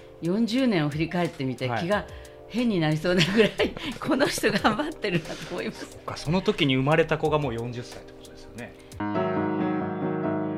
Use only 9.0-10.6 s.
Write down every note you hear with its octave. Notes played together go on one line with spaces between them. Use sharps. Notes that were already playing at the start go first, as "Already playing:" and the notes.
Already playing: G#2
D#3 F#3 E5
G#2
D#3 F#3
G#2
D#3 F#3
G#2 E5